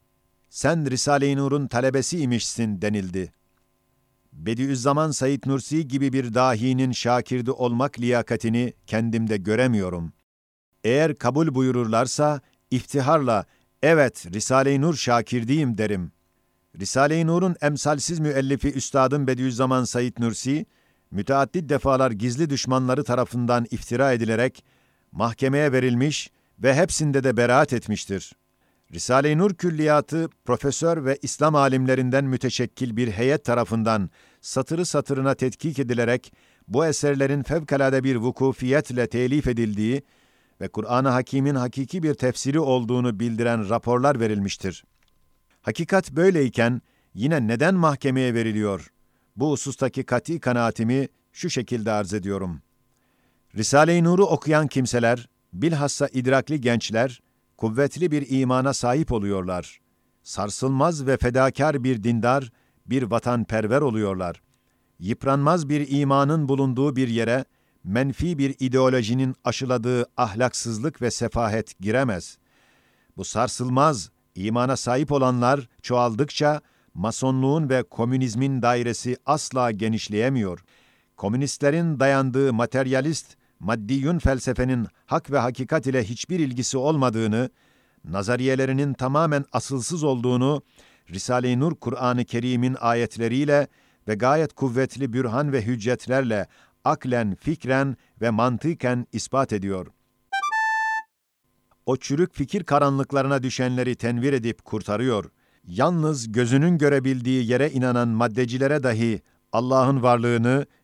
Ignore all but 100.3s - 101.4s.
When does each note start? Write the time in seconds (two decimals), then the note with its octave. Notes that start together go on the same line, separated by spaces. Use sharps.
100.33 G5
100.42 D6
100.52 A5